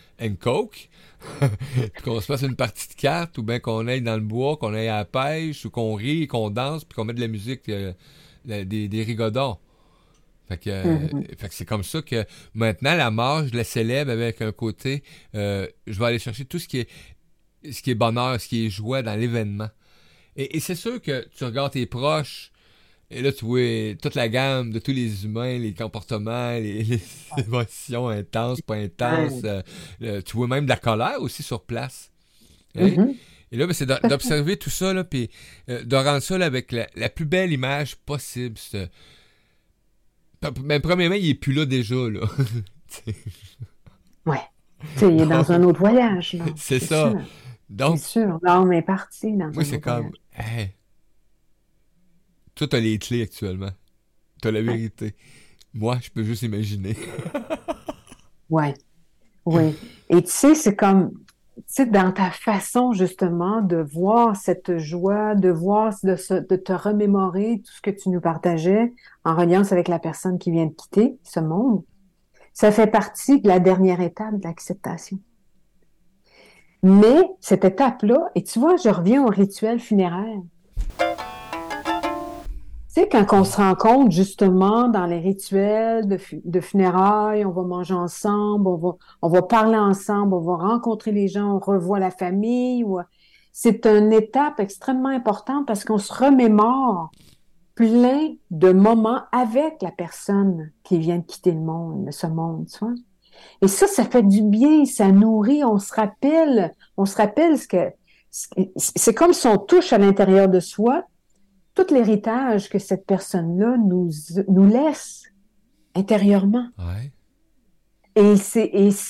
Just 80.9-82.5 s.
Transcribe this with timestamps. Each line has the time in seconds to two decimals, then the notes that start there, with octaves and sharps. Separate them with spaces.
80.99 E4 C5 D5 F5
81.18 A3 B3
81.53 E3
81.70 D4 G#4
81.85 G#3 E4 F5 A5
82.03 D4 E4 F4